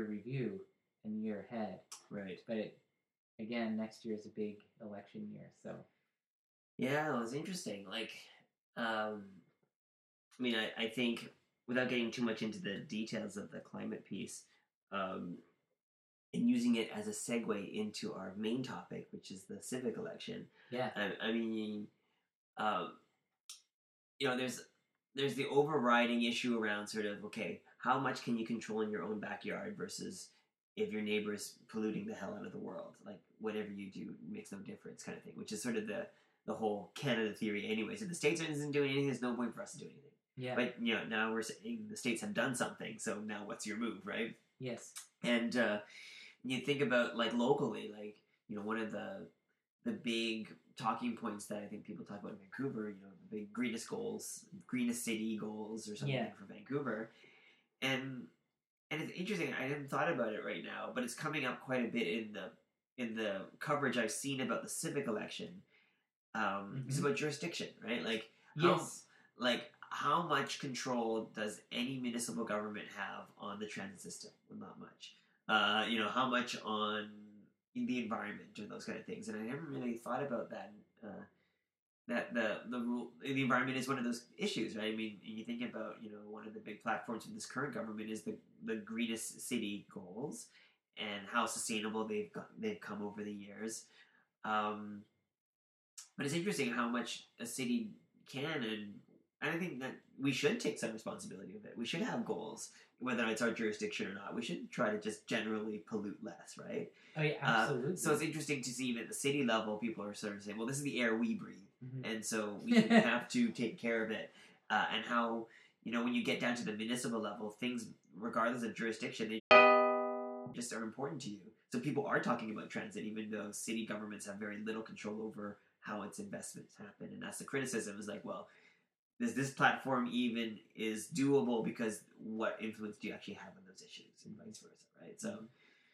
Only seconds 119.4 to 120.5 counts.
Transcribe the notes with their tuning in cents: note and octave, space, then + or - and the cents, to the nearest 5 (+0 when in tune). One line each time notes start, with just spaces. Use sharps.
B3 +0 G4 +20 D#5 +0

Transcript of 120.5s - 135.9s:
just are important to you. So people are talking about transit, even though city governments have very little control over how its investments happen. And that's the criticism is like, well, does this platform even is doable because what influence do you actually have on those issues and vice versa, right? So,